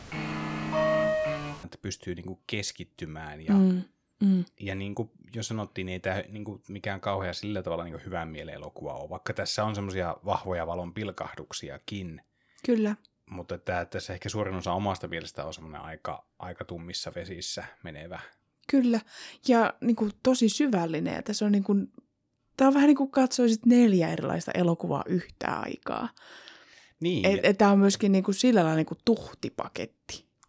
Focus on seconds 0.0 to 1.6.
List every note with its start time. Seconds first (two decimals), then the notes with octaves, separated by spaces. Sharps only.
0.13 D#3 A3
0.72 D#5 A#5 C#6
1.26 D3